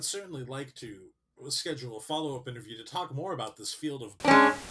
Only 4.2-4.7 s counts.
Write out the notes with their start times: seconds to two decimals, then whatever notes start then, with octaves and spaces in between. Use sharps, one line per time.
4.25 D4
4.28 C#4
4.31 G#3